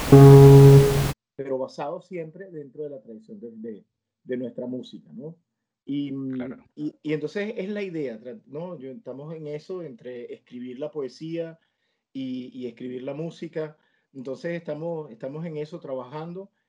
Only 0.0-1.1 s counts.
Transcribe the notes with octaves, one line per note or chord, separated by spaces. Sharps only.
C#3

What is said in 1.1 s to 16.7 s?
pero basado siempre dentro de la tradición de, de, nuestra música, ¿no? Y, y, y, entonces es la idea, ¿no? Yo, estamos en eso, entre escribir la poesía y, y escribir la música, entonces estamos, estamos en eso trabajando.